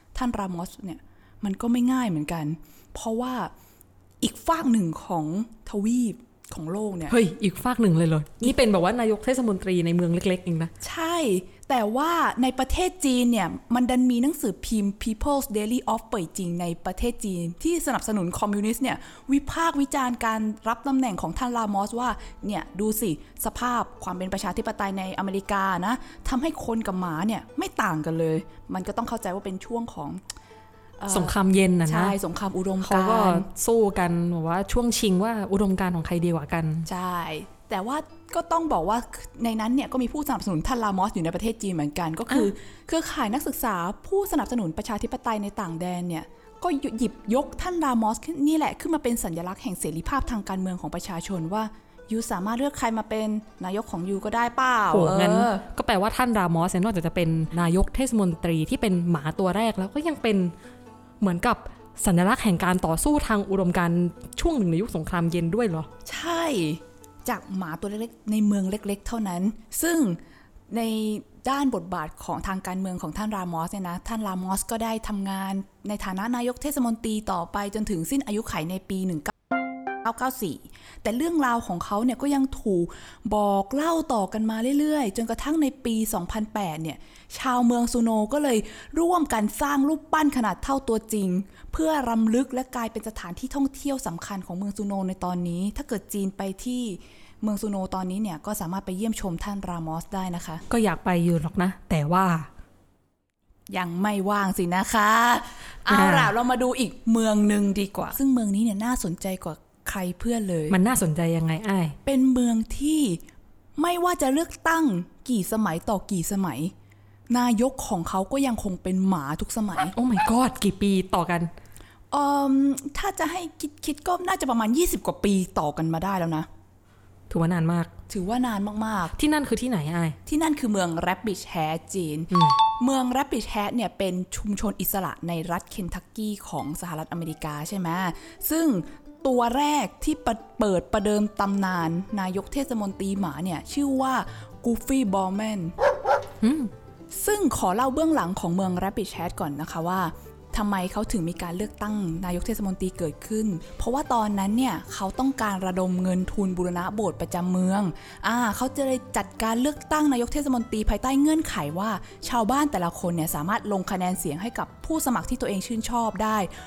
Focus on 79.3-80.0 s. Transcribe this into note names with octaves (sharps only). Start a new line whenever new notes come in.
C4 F5
G4 G5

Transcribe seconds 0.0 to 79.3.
ท่านรามอสเนี่ยมันก็ไม่ง่ายเหมือนกันเพราะว่าอีกฝากหนึ่งของทวีปของโลกเนี่ย เฮ้ย อีกฝากหนึ่งเลยเหรอนี่เป็นแบบว่านายกเทศมนตรีในเมืองเล็กๆเองนะ ใช่แต่ว่า ในประเทศจีนเนี่ย มันดันมีหนังสือพิมพ์ People's Daily of เป่ยจริงในประเทศจีน ที่สนับสนุนคอมมิวนิสต์เนี่ย วิพากษ์วิจารณ์การรับตำแหน่งของท่านลามอสว่าเนี่ย ดูสิสภาพความเป็นประชาธิปไตยในอเมริกานะทำให้คนกับหมาเนี่ย ไม่ต่างกันเลยมันก็ต้องเข้าใจว่าเป็นช่วงของเอ่อสงครามเย็นนะนะใช่สงครามอุดมเขากาก็รณ์สู้กันแบบว่าช่วงชิงว่าอุดมการณ์ของใครดีกว่ากัน ใช่แต่ว่าก็ต้องบอกว่าในนั้นเนี่ยก็มีผู้สนับสนุนท่านลามอสอยู่ในประเทศจีนเหมือนกัน ก็คือเครือข่ายนักศึกษาผู้สนับสนุนประชาธิปไตยในต่างแดนเนี่ยก็หยิบยกท่านลามอสนี่แหละขึ้นมาเป็นสัญลักษณ์แห่งเสรีภาพทางการเมืองของประชาชนว่ายูสามารถเลือกใครมาเป็นนายกของยูก็ได้เปล่าโอ้งั้นเออก็แปลว่าท่านรามอสเนี่ยนอกจากจะเป็นนายกเทศมนตรีที่เป็นหมาตัวแรกแล้วก็ยังเป็นเหมือนกับสัญลักษณ์แห่งการต่อสู้ทางอุดมการณ์ช่วงหนึ่งในยุคสงครามเย็นด้วยเหรอ ใช่จากหมาตัวเล็กๆ ในเมืองเล็ก ๆ เท่านั้นซึ่งในด้านบทบาทของทางการเมืองของท่านรามอสเนี่ยนะ ท่านรามอสก็ได้ทำงานในฐานะนายกเทศมนตรีต่อไปจนถึงสิ้นอายุไขในปี